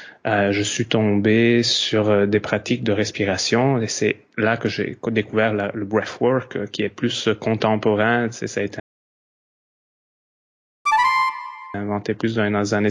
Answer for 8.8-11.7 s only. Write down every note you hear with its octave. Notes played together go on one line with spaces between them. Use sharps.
D6
A5
B5
C6